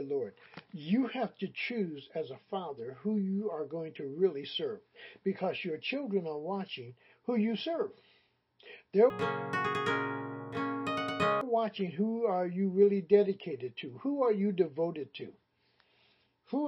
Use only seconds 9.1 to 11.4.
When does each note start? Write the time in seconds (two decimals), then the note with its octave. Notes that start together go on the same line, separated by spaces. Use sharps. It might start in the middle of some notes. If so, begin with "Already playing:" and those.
Already playing: A#2 F#3 G#4
9.19 C#3 A#3 C#4
9.53 F#4
9.64 G#4
9.75 G#4
9.86 A#2 G#3 C#4 A#4
10.52 C#3 A#3 C#4
10.87 D#5
10.97 F#5
11.08 F#5
11.20 C#3 G#3 C#4 D#5